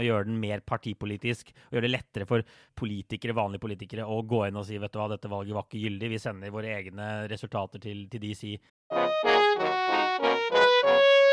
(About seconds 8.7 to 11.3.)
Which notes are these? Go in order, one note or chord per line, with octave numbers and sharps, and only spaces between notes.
C#3 F3 B3 D#5
A#2 F#3 A#3 D#4 G#4
D#2 D#3 F#3 F#4
F2 F3 G#3 D#4
B2 A#3 C#4 A#4
F#2 F3 G#3 B4
C#3 F#3 B3 C#5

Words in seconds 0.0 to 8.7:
og gjøre den mer partipolitisk, og gjøre det lettere for politikere, vanlige politikere å gå inn og si vet du hva, dette valget var ikke gyldig, vi sender våre egne resultater til, til DC